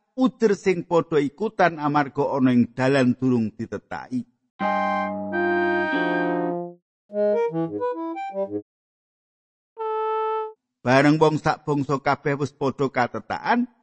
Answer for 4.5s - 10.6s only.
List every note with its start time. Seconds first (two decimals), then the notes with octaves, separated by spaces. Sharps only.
4.61 G2 D#5 G5 G#5 C6
5.33 D#4 F4 G5
5.93 F3 D4 F#4 A4
7.12 G#3
7.34 A#4
7.51 E3
7.67 G#2
7.80 B4
7.94 E4
8.16 G5
8.33 G3
8.47 G#2
9.79 A4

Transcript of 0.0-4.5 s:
uder sing padha ikutan amarga ana ing dalan durung ditetaki.